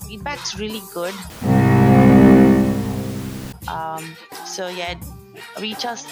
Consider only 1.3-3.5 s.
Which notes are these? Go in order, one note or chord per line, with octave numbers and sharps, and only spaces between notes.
C2 G#2